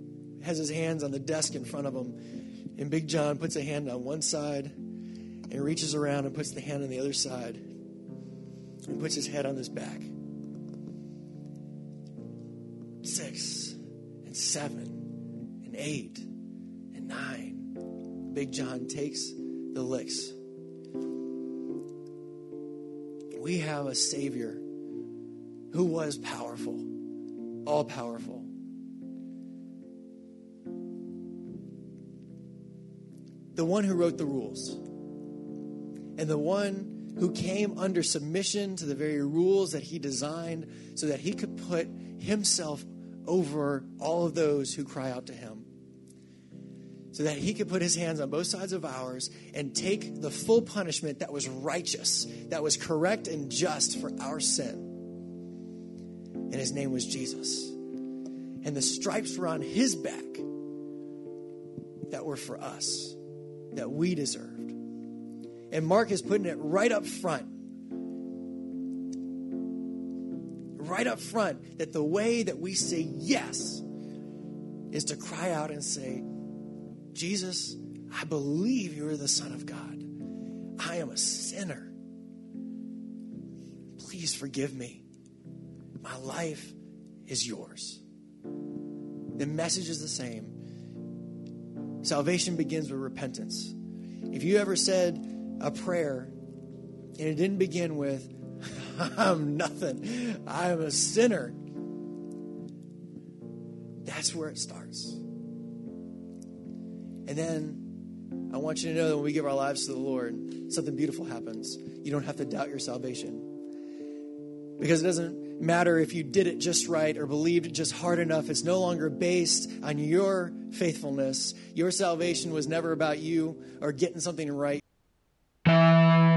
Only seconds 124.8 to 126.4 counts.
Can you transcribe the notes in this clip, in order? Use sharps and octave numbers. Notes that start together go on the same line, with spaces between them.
E3 E5